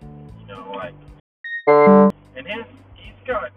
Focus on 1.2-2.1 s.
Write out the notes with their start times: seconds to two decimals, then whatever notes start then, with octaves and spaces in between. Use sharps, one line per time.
1.44 A#6
1.68 D3 C7
1.87 G3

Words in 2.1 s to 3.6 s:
and his, he's got,